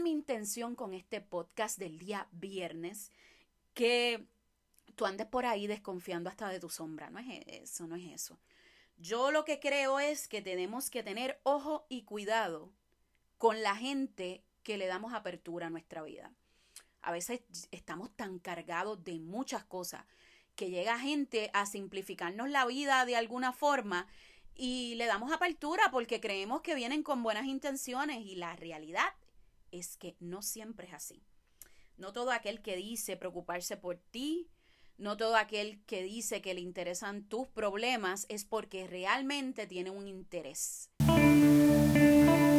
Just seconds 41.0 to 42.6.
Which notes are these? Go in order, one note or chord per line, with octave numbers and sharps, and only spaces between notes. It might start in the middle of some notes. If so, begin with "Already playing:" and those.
Already playing: D2
E4
D3 D4
D3
D2
D2 D4
D3
E4
D4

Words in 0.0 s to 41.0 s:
mi intención con este podcast del día viernes que tú andes por ahí desconfiando hasta de tu sombra. No es e, eso, no es eso. Yo lo que creo es que tenemos que tener ojo y cuidado con la gente que le damos apertura a nuestra vida. A veces estamos tan cargados de muchas cosas que llega gente a simplificarnos la vida de alguna forma y le damos apertura porque creemos que vienen con buenas intenciones y la realidad es que no siempre es así. No todo aquel que dice preocuparse por ti, no todo aquel que dice que le interesan tus problemas es porque realmente tiene un interés